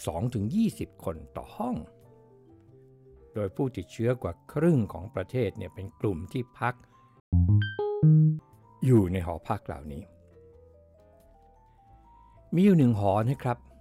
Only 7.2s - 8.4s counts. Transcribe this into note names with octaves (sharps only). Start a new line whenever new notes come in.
F2
G#2
G6
G#4
D#3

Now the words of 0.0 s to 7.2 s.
12-20 คนต่อห้อง โดยผู้ติดเชื้อกว่าครึ่งของประเทศเนี่ยเป็นกลุ่มที่พัก